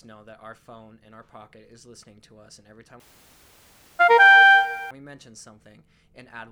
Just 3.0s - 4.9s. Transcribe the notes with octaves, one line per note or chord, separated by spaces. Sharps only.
F5
A#4
G5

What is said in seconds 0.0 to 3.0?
know that our phone in our pocket is listening to us, and every time